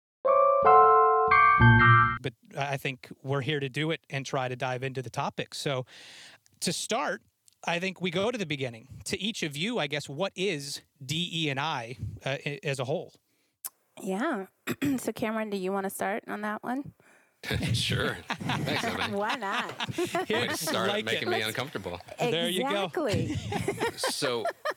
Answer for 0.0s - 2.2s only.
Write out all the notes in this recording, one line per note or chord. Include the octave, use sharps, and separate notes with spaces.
C5 C#5 E5 C#6 D6
A4 F5 F#5 C6 E6 F6
C#6 D6 G6 C7 C#7
B1 A#2 A5 G6
D6 E6 F6 G6 A#6 C7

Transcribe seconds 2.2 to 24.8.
But I think we're here to do it and try to dive into the topic. So, to start, I think we go to the beginning. To each of you, I guess, what is DE and I uh, as a whole? Yeah. so, Cameron, do you want to start on that one? sure. Thanks, Evan. Why not? Here, start like making it. me uncomfortable. There you go. so,